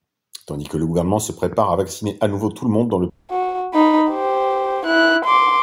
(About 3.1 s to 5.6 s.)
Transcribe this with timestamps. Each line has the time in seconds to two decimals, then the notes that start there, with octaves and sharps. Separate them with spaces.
3.30 F#4
3.74 D#4 B5
4.11 G4 C5
4.86 E4 F#6
5.25 C6 D6